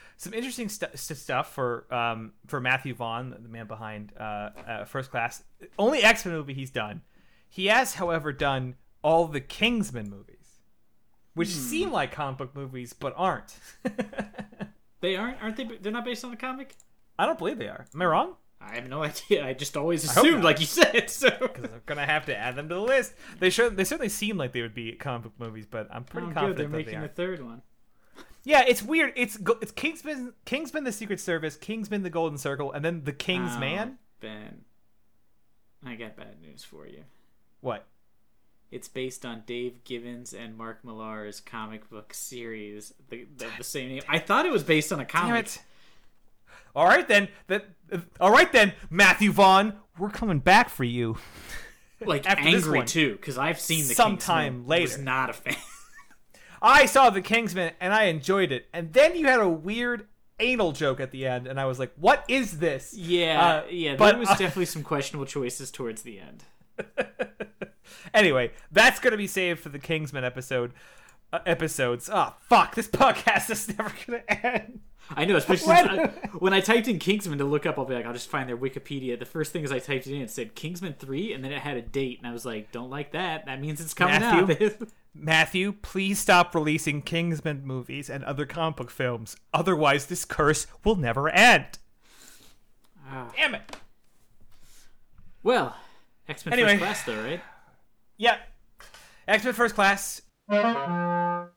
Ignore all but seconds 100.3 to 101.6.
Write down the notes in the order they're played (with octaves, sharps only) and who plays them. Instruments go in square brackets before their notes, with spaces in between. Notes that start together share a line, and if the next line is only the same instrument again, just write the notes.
[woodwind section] G#3
A#3
C#3
F3